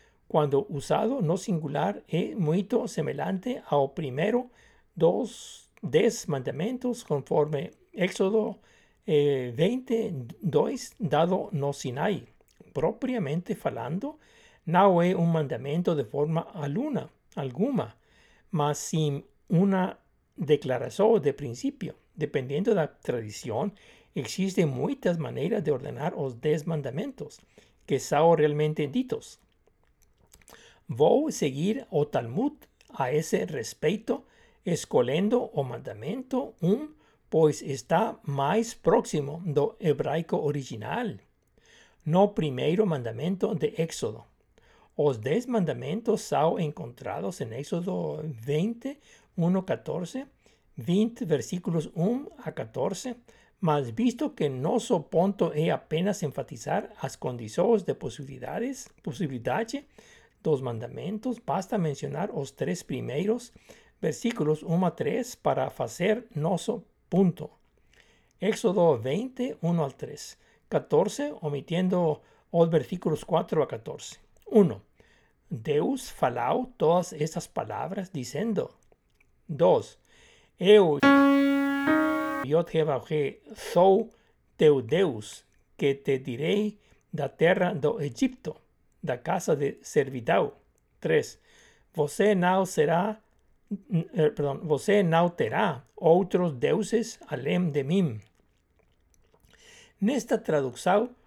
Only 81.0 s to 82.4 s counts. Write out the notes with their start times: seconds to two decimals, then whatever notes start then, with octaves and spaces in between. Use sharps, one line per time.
81.03 C#4
81.87 D#4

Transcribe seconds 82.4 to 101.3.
Yod sou teu Deus, que te direi da terra do Egipto, da casa de servidão. 3. Você não será, eh, perdão, você não terá outros deuses além de mim. Nesta tradução,